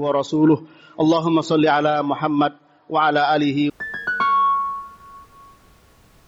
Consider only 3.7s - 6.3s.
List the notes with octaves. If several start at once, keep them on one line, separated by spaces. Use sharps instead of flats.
A6
G#6
F#6
C#6 F6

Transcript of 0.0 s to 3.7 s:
ورسوله اللهم صل على محمد وعلى آله